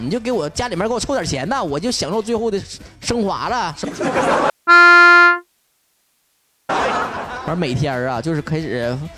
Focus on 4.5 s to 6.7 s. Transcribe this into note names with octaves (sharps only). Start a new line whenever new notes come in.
F4